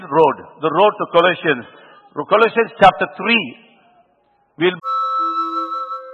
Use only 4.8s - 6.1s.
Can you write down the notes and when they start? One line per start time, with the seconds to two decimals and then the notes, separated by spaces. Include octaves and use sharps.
4.83 C5 C#6 E6
5.01 C5
5.18 E4
5.36 E4
5.54 C5
5.71 C5
5.89 C5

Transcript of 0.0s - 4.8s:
road, the road to Colossians. Colossians chapter 3. We'll